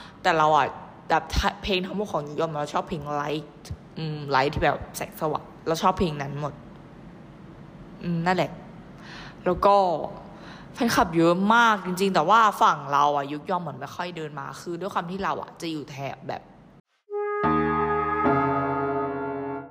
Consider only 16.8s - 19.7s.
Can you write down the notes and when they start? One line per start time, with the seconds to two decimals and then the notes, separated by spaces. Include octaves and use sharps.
17.09 G#4
17.44 D#2
18.24 F1 C#3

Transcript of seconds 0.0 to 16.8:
แต่เราอะแบบ เพลงทั้งหมดของยุกยอมเราชอบเพลง Light อืม Light ที่แบบแสงสว่างเราชอบเพลงนั้นหมด อืมนั่นแหละแล้วก็แฟนคลับเยอะมากจริง ๆ แต่ว่าฝั่งเราอะยุกยอมเหมือนไม่ค่อยเดินมา คือด้วยความที่เราอะจะอยู่แถบแบบ